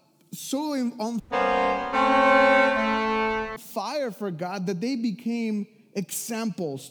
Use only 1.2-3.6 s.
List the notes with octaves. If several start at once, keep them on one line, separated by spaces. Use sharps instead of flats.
G3 A#3 B3 C#4 C5
A3 C4 C#4
A3